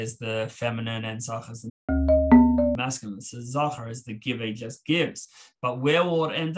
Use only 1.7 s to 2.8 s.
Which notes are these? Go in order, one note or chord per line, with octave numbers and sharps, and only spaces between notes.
D2
D#5
B3
D5